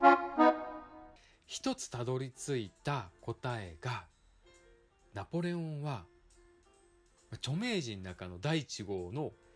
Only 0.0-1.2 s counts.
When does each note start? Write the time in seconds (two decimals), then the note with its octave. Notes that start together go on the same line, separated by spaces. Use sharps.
0.03 C#4 F4
0.38 B3 D#4